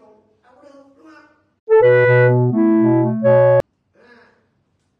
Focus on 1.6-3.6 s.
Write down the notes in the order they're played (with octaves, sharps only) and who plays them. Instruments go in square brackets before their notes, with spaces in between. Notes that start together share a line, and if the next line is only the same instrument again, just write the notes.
[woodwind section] A4
B2 B4
B2
B3
A3 E4
B2
A3
B2 C#5